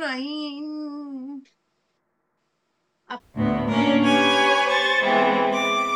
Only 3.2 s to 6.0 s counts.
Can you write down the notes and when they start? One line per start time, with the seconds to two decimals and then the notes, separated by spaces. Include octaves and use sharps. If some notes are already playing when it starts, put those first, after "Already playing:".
3.34 D2 A2 B3
3.68 A#3 C#4 D4 A#4
4.02 G4 B4 C#5 G#5
4.66 C5 C#6 A6
5.01 E3 G#3 B3 C4
5.53 D6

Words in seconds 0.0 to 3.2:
ahí. ¿A